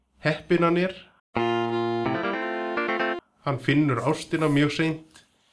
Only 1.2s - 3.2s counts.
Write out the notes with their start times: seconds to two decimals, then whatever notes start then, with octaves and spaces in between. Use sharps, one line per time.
1.35 A#2 F4
1.71 F4
2.06 A2 C3 E4
2.14 F3 A3
2.23 G3 A#3
2.33 A3 C4
2.42 F4
2.77 A#3 D4
2.88 A3 C4
3.00 A3 C4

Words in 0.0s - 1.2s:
heppin hann er.